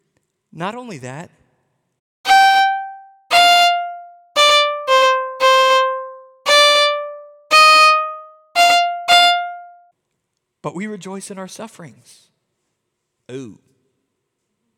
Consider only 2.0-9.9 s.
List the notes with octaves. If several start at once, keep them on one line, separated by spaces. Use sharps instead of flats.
G5
F5
D5
C5
C5
D5
D#5
F5
F5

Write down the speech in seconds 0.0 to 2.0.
not only that,